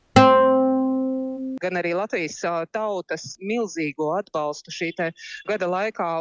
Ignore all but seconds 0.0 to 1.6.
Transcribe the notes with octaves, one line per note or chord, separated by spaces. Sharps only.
C4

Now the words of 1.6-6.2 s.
gan arī Latvijas tautas milzīgo atbalstu šī gada laikā